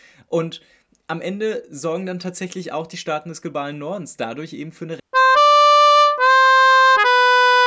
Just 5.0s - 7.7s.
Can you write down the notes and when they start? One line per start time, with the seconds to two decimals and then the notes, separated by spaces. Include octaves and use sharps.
5.15 C5
5.36 D5
6.20 C5
6.98 G#4
7.04 B4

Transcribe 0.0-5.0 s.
Und am Ende sorgen dann tatsächlich auch die Staaten des globalen Nordens dadurch eben für eine